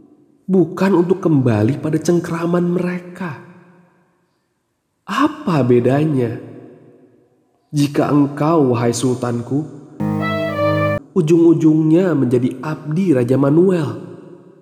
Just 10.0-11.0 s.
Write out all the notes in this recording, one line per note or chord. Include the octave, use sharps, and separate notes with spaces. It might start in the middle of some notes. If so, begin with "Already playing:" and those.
Already playing: G#2 D#3
E5
G#2 D#3 D5